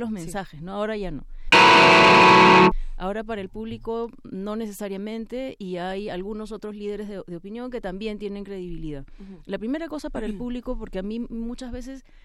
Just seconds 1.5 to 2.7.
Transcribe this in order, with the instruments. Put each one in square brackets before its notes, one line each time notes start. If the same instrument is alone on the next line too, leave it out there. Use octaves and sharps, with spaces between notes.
[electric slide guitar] F#3 A3 E4 A#4 B4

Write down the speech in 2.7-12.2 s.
Ahora para el público no necesariamente y hay algunos otros líderes de, de opinión que también tienen credibilidad. La primera cosa para el público, porque a mí muchas veces